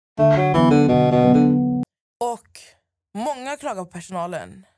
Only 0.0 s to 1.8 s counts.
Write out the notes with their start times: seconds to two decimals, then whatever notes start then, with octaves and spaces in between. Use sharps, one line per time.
0.18 D3 A3
0.37 F#3
0.53 E3 F#3 B3
0.70 D3
0.88 B2 D3
1.11 B2
1.23 F#3 B3
1.34 D3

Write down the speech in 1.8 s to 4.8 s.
Och många klagar på personalen.